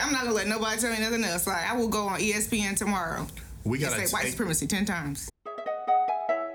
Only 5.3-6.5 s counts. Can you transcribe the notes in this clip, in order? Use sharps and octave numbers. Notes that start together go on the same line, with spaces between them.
G#4 C#5 E5
E5
D#5 F#5
G#4 D#5 F#5
E5 G#5
E4 C#5 E5